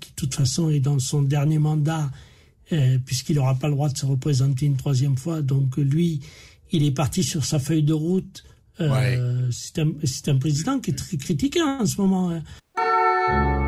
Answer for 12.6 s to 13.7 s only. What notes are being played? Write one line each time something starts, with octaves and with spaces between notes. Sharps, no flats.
F#4 A4
C#2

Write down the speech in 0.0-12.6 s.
qui, de toute façon, est dans son dernier mandat euh, puisqu'il n'aura pas le droit de se représenter une troisième fois. Donc lui, il est parti sur sa feuille de route. Euh, c'est un, un, président qui est très critiqué en ce moment. Hein.